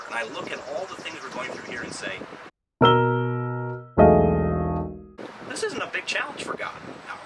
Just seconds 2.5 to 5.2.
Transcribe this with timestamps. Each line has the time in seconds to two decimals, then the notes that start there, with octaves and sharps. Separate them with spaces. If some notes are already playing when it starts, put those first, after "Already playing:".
2.81 B2 A#4 E6 G7
3.97 E1 B1 A3 G#4 D#5 F5